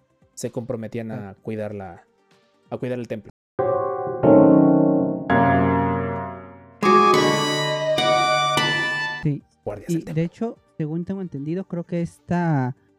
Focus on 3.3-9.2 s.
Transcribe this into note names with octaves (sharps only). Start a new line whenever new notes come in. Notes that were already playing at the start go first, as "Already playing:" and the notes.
F#4 G4 C5 C#5
D#3 F#3 A3 C4 C#4 F#4
F#2 C3 A#3 F5 C6 G#6
G#3 F#4 G#5 D6
D3 D#5 B5 C#6
F#5 D6
A5 B5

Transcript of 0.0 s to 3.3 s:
se comprometían a cuidar la a cuidar el templo.